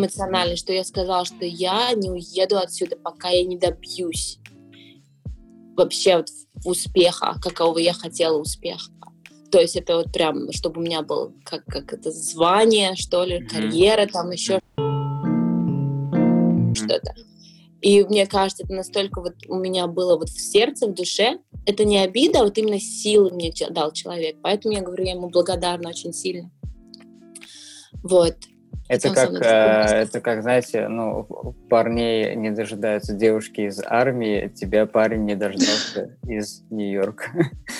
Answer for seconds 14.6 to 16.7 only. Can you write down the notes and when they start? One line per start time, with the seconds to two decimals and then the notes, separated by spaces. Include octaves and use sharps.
14.78 C#3 A4
15.23 F3 A#3 D#4
15.68 C#3
16.13 F3 A#3 D#4
16.58 A#2